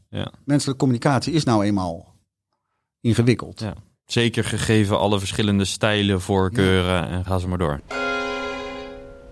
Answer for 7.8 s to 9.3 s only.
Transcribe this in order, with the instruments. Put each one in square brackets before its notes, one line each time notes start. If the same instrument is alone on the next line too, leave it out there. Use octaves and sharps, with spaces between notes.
[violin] C4 G#4 [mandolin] B4 C#5 F5